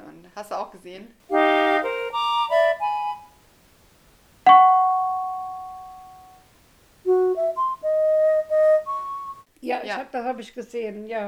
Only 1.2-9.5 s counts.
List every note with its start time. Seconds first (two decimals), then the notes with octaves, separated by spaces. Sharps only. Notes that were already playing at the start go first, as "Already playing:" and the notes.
1.30 D#4 G4 F5
1.82 A#4 C5
2.12 A#5 D6
2.50 D5 E5 B5
2.80 G#5 B5
4.46 F#5 C#6
7.06 F#4
7.36 E5
7.56 C6
7.83 D#5
8.50 D#5
8.87 C#6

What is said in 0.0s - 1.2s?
Und hast du auch gesehen?